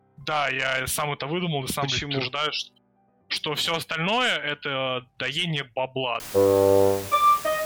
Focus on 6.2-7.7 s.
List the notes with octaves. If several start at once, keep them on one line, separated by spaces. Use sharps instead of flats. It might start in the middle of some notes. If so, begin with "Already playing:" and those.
G2
D6
D#5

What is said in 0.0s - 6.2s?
Да, я сам это выдумал и сам блядь, Почему? утверждаю, что, что все остальное это доение бабла.